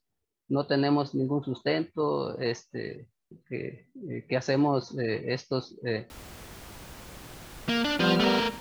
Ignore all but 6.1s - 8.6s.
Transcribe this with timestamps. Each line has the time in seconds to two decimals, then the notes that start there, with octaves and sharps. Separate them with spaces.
7.69 A#3
7.84 D4
8.00 F3 G3 B3 F6
8.20 A3 A#4